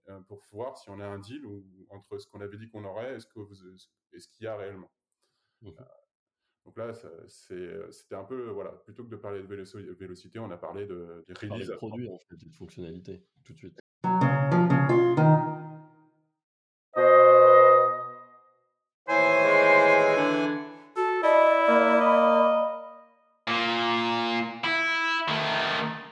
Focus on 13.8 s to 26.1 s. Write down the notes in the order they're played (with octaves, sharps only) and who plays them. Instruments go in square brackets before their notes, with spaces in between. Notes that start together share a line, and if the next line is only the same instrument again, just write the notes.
[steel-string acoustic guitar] F#3
C#3
F3
C#3
F4
D#3
[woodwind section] B2 C5 D#5
[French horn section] D#2 A2 C#5 [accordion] E3 G#5 [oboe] C5
[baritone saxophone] G#3
D3
[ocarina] F#4 [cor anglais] A4
[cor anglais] E4 [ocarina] D5 [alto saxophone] D#5 [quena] B5
[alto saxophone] A#3
[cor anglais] D#5
[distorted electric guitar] A#2
E4
D#3 A3